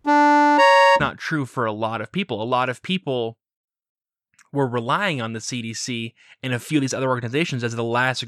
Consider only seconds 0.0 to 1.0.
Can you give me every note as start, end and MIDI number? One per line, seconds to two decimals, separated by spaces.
0.06 0.57 62
0.58 0.95 73
0.58 0.95 82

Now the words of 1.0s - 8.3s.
not true for a lot of people. A lot of people were relying on the CDC and a few of these other organizations as the last